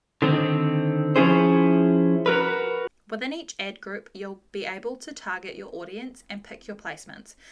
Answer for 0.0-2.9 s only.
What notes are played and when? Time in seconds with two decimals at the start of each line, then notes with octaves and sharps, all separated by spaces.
0.22 D3 D#3 C4
1.16 F3 C#4 E4 G#4 C5
2.26 F#4 A#4 B4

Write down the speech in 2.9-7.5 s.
Within each ad group, you'll be able to target your audience and pick your placements,